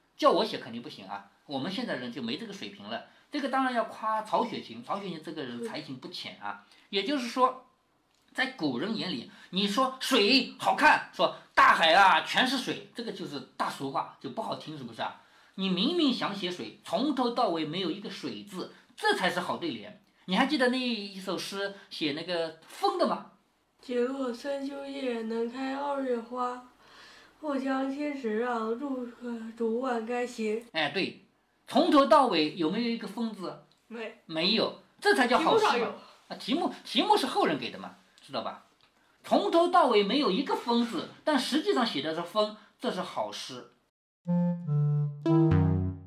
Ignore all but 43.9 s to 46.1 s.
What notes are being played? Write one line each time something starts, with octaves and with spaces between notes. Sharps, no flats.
F3
D3
D#3 E4
F#2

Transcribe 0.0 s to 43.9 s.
叫我写肯定不行啊，我们现在人就没这个水平了。这个当然要夸曹雪芹，曹雪芹这个人才情不浅啊，也就是说。在古人眼里，你说水好看，说大海啊全是水，这个就是大俗话，就不好听，是不是啊？你明明想写水，从头到尾没有一个水字，这才是好对联。你还记得那一首诗写那个风的吗？解落三秋叶，能开二月花。后江千尺浪，入竹万竿斜。哎，对，从头到尾有没有一个风字？没，没有，这才叫好诗嘛。啊，题目题目是后人给的嘛。知道吧？从头到尾没有一个“风”字，但实际上写的是“风”，这是好诗。